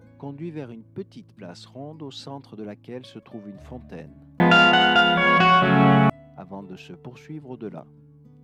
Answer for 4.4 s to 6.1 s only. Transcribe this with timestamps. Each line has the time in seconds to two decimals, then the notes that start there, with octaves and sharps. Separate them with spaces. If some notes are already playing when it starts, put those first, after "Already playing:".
Already playing: F3 G#3 B3
4.51 F5
4.73 F#5
4.96 F5
5.17 C#5
5.40 F#4
5.62 C#3 F#3 A3 C#4